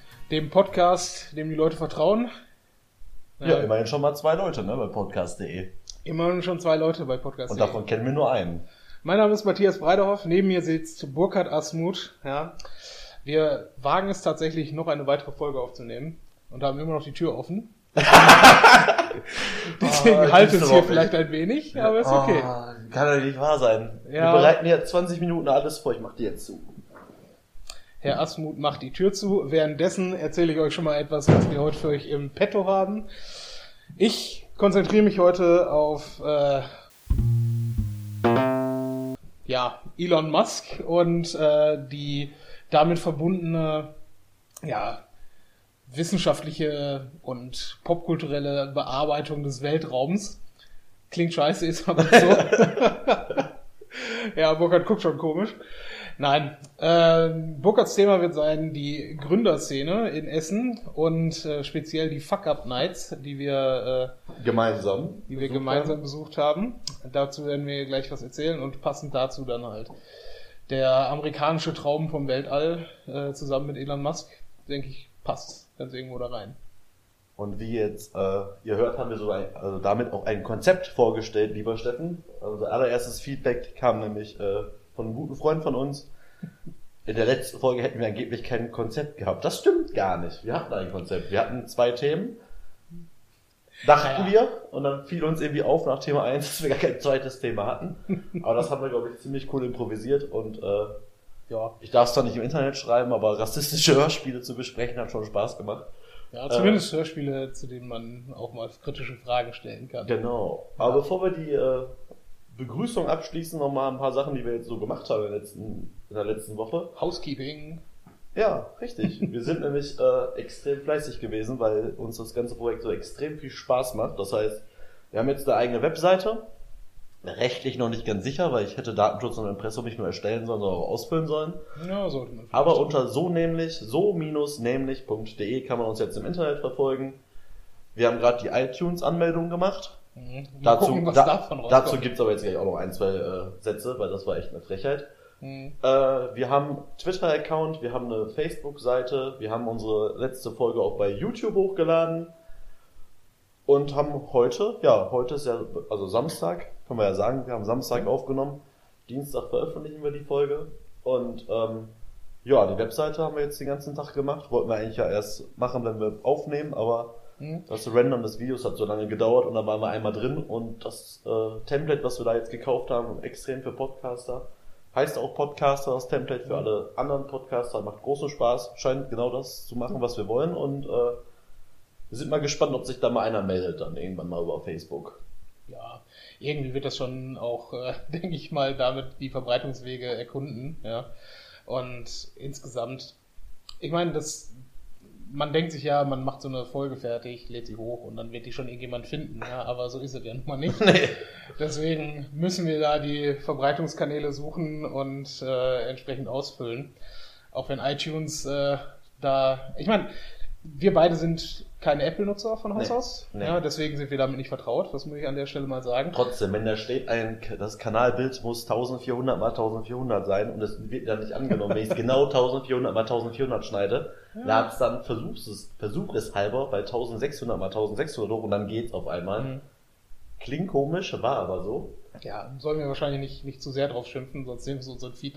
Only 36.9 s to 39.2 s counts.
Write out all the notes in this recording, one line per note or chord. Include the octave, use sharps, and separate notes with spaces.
C3
A#2
G#2
A#2
C3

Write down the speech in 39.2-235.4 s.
ja, Elon Musk und äh, die damit verbundene ja, wissenschaftliche und popkulturelle Bearbeitung des Weltraums. Klingt scheiße, ist aber so. ja, Burkhard guckt schon komisch. Nein, äh, Burkhards Thema wird sein die Gründerszene in Essen und äh, speziell die Fuck-Up-Nights, die wir, Gemeinsam. äh, die wir gemeinsam haben. besucht haben. Dazu werden wir gleich was erzählen und passend dazu dann halt der amerikanische Traum vom Weltall äh, zusammen mit Elon Musk, denke ich, passt ganz irgendwo da rein. Und wie jetzt, äh, ihr hört, haben wir so ein, also damit auch ein Konzept vorgestellt, lieber Steffen. Unser allererstes Feedback kam nämlich äh, von einem guten Freund von uns. In der letzten Folge hätten wir angeblich kein Konzept gehabt. Das stimmt gar nicht. Wir hatten ein Konzept. Wir hatten zwei Themen. Dachten Ja, wir. Und dann fiel uns irgendwie auf nach Thema 1, dass wir gar kein zweites Thema hatten. Aber das haben wir, glaube ich, ziemlich cool improvisiert. Und äh, Ja, ich darf es zwar nicht im Internet schreiben, aber rassistische Hörspiele zu besprechen hat schon Spaß gemacht. ja zumindest Hörspiele, zu denen man auch mal kritische Fragen stellen kann. Genau. Aber bevor wir die äh, Begrüßung abschließen, noch mal ein paar Sachen, die wir jetzt so gemacht haben in der letzten, in der letzten Woche. Housekeeping. Ja, richtig. wir sind nämlich äh, extrem fleißig gewesen, weil uns das ganze Projekt so extrem viel Spaß macht. Das heißt, wir haben jetzt eine eigene Webseite. Rechtlich noch nicht ganz sicher, weil ich hätte Datenschutz und Impressum nicht nur erstellen, sondern auch ausfüllen sollen. Ja, sollte man. Aber unter so nämlich, so-nämlich.de kann man uns jetzt im Internet verfolgen. Wir haben gerade die iTunes-Anmeldung gemacht. Mhm. Dazu, gucken, da, dazu gibt's aber jetzt gleich auch noch ein, zwei äh, Sätze, weil das war echt eine Frechheit. Mhm. Äh, wir haben Twitter-Account, wir haben eine Facebook-Seite, wir haben unsere letzte Folge auch bei YouTube hochgeladen und haben heute, ja, heute ist ja, also Samstag, können wir ja sagen, wir haben Samstag aufgenommen, Dienstag veröffentlichen wir die Folge und ähm, ja, die Webseite haben wir jetzt den ganzen Tag gemacht, wollten wir eigentlich ja erst machen, wenn wir aufnehmen, aber Mhm. das Rendern des Videos hat so lange gedauert und dann waren wir einmal drin und das äh, Template, was wir da jetzt gekauft haben, extrem für Podcaster, heißt auch Podcaster, das Template für alle anderen Podcaster, macht großen Spaß, scheint genau das zu machen, was wir wollen und äh, wir sind mal gespannt, ob sich da mal einer meldet dann irgendwann mal über Facebook. Ja, irgendwie wird das schon auch, äh, denke ich mal, damit die Verbreitungswege erkunden, ja. Und insgesamt, ich meine, das, man denkt sich ja, man macht so eine Folge fertig, lädt sie hoch und dann wird die schon irgendjemand finden, ja, aber so ist es ja nun mal nicht. Deswegen müssen wir da die Verbreitungskanäle suchen und äh, entsprechend ausfüllen. Auch wenn iTunes äh, da, ich meine, wir beide sind keine Apple-Nutzer von Haus Nee, aus, nee. ja, deswegen sind wir damit nicht vertraut, das muss ich an der Stelle mal sagen. Trotzdem, wenn da steht, ein, das Kanalbild muss 1400 mal 1400 sein und es wird dann nicht angenommen, wenn ich es genau 1400 mal 1400 schneide, Ja. lad's dann, versuch's es, versuch es halber bei 1600 mal 1600 hoch und dann geht's auf einmal. Mhm. Klingt komisch, war aber so. Ja, sollen wir wahrscheinlich nicht, nicht zu sehr drauf schimpfen, sonst nehmen wir unseren Feed